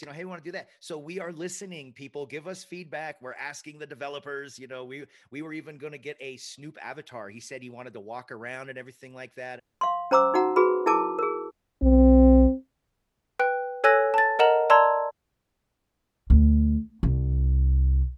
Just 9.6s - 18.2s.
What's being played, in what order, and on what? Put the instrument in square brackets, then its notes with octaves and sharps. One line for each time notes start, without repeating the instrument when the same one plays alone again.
[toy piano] F5 C6
C#4 C5 A#5 D6 E6
D#4 F#4 F#5 A#5
F#4 G#4 B4 B5
E4 G#4 A#4 A5 D6
G#4 A#4
[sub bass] B1 [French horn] C4
[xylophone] B4 G5 F#6
A4 C#5 G#5 E6 F#6 A#6
A5 A6
A#4 D#5 F#5 A#5 E7 F#7
D5 A5 A#5 C6 E6 G#6
[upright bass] D2
C2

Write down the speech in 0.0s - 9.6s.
You know, hey, we want to do that." So we are listening. People, give us feedback. We're asking the developers. You know, we we were even going to get a Snoop avatar. He said he wanted to walk around and everything like that.